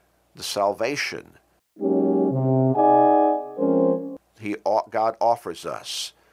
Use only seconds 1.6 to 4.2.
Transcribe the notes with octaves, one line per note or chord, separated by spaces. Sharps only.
F#3 G#3 A#3 C#4 D#4 G4
C3
D#4 G#4 D5 D#5 F#5 G#5
F3 G#3 C4 C#4 A#4 C5